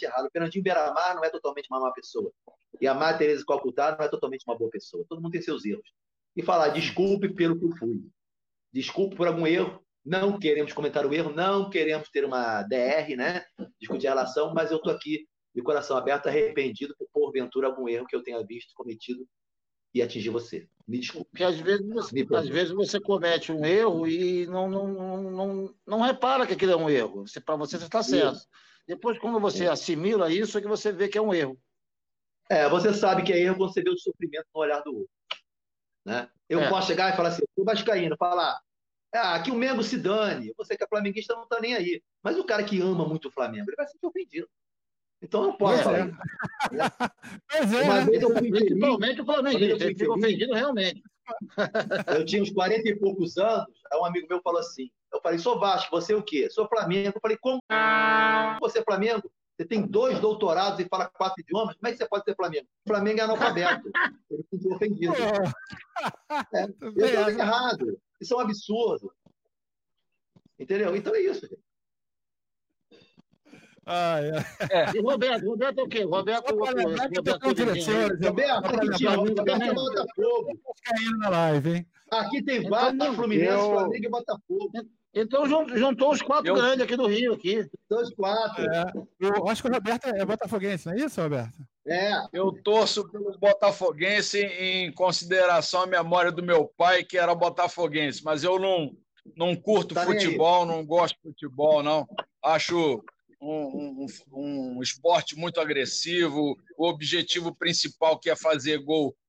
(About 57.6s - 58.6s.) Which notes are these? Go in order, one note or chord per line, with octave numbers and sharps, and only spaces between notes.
D3 D#3 A3